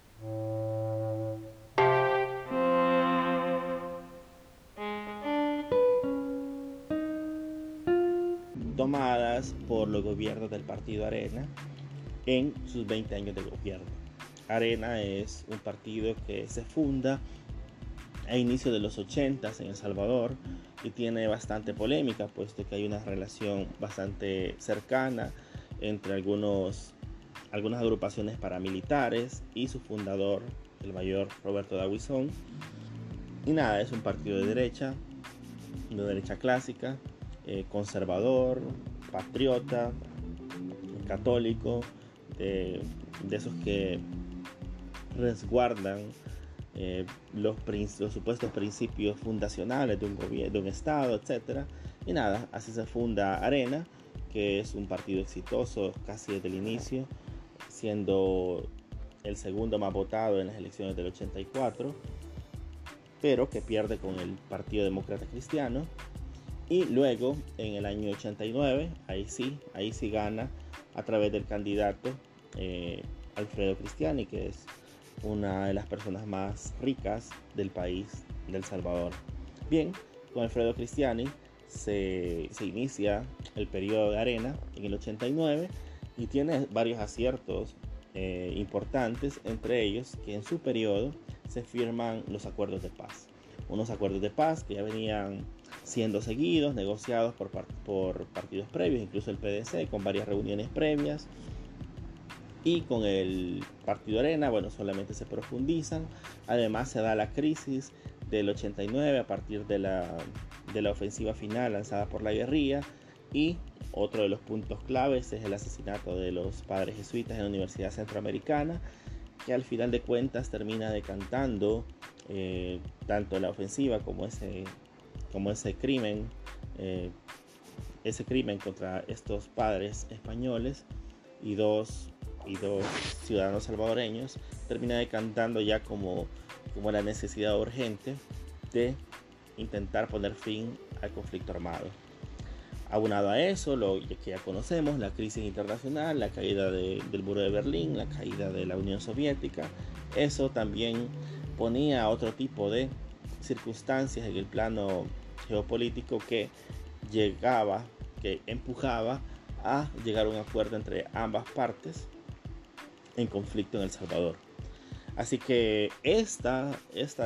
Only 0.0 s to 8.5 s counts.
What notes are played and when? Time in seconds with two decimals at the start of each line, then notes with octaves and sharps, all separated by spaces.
0.16 A2
1.78 C3 F3 G4
2.49 F3 C4
4.78 G#3
5.22 D4
5.72 B4
6.04 C#4
6.90 D#4
7.87 F4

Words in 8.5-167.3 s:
tomadas por los gobiernos del partido Arena en sus 20 años de gobierno. Arena es un partido que se funda a inicios de los 80 en El Salvador y tiene bastante polémica, puesto que hay una relación bastante cercana entre algunos, algunas agrupaciones paramilitares y su fundador, el mayor Roberto Dawisón. Y nada, es un partido de derecha, de derecha clásica, eh, conservador, patriota, católico, de, esos que resguardan eh, los, los, supuestos principios fundacionales de un gobierno, de un estado, etc. Y nada, así se funda Arena, que es un partido exitoso casi desde el inicio, siendo el segundo más votado en las elecciones del 84, pero que pierde con el Partido Demócrata Cristiano. Y luego, en el año 89, ahí sí, ahí sí gana a través del candidato eh, Alfredo Cristiani, que es una de las personas más ricas del país del Salvador. Bien, con Alfredo Cristiani se, se inicia el periodo de arena en el 89 y tiene varios aciertos eh, importantes, entre ellos que en su periodo se firman los acuerdos de paz. Unos acuerdos de paz que ya venían siendo seguidos, negociados por, por partidos previos, incluso el PDC, con varias reuniones previas. Y con el Partido Arena, bueno, solamente se profundizan. Además se da la crisis del 89 a partir de la, de la ofensiva final lanzada por la guerrilla y otro de los puntos claves es el asesinato de los padres jesuitas en la Universidad Centroamericana, que al final de cuentas termina decantando eh, tanto la ofensiva como ese, como crimen, eh, ese crimen contra estos padres españoles y dos, ciudadanos salvadoreños, termina decantando ya como la necesidad urgente de intentar poner fin al conflicto armado. Abonado a eso, lo que ya conocemos, la crisis internacional, la caída del muro de Berlín, la caída de la Unión Soviética, eso también ponía otro tipo de circunstancias en el plano geopolítico que llegaba, que empujaba a llegar a un acuerdo entre ambas partes en conflicto en El Salvador. Así que esta, esta